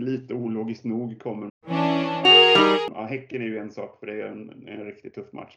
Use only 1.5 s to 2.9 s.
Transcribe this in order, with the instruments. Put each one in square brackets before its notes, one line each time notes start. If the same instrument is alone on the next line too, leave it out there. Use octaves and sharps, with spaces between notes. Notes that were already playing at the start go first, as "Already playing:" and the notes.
[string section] E3 C#4 D4
[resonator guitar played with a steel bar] F#4 [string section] G#4 A#4 [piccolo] F7
[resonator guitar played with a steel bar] G3 D#4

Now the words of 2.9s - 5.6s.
Ja, häcken är ju en sak för det är en, en riktigt tuff match.